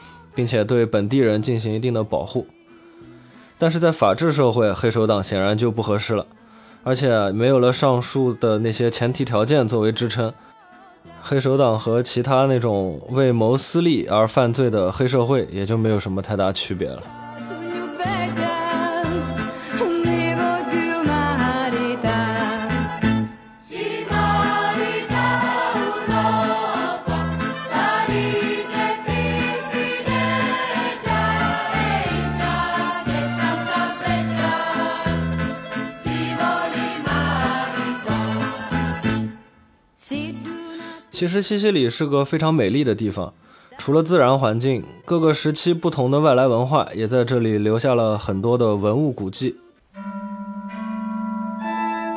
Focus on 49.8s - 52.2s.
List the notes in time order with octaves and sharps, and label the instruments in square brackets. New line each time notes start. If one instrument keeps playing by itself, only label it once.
[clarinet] G3 [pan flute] G#3
[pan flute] A3
[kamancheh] E4 A5